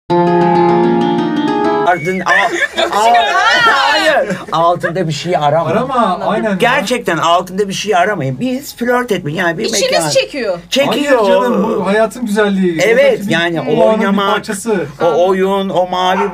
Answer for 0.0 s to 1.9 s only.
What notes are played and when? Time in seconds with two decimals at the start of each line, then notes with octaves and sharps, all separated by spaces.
0.10 F3
0.27 G#4
0.41 G#3
0.55 F4
0.69 A#3
0.83 C#4
1.01 D4
1.18 D#4
1.36 D4
1.48 G#4
1.64 E4